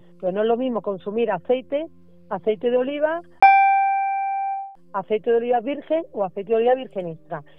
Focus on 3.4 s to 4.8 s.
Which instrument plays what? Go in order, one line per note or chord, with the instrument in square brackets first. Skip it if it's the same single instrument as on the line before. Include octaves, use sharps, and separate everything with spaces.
[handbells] G5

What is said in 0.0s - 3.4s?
pues no es lo mismo consumir aceite, aceite de oliva,